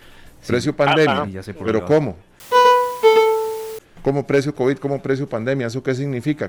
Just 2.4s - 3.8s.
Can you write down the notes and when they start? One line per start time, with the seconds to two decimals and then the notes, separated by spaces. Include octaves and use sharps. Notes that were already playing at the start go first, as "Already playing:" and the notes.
2.52 B4
3.03 A4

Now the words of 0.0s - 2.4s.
precio pandemia. pero ¿cómo?